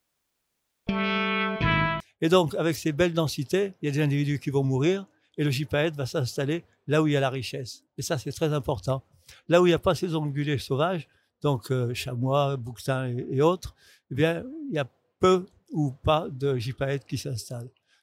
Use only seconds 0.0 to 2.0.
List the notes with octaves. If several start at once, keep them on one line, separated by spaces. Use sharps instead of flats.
G3 A3
G#1 A#2 D#3 E4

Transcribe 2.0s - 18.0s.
Et donc, avec ces belles densités, il y a des individus qui vont mourir et le gypaète va s'installer là où il y a la richesse. Et ça, c'est très important. Là où il n'y a pas ces ongulés sauvages, donc euh, chamois, bouquetins et, autres, eh bien, il y a peu ou pas de gypaètes qui s'installent.